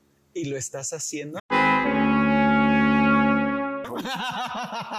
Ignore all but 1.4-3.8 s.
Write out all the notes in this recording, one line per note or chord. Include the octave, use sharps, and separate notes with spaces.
G#1 C4 G#4 B4
D2 C#4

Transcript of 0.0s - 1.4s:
¿Y lo estás haciendo?